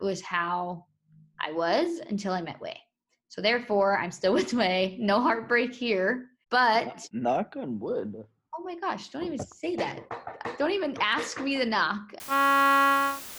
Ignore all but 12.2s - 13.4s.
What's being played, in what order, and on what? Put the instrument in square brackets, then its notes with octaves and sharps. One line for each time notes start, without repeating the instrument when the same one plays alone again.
[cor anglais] C#4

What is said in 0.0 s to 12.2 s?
was how i was until i met way so therefore i'm still with way no heartbreak here but knock on wood. Oh my gosh, don't even say that. Don't even ask me to knock.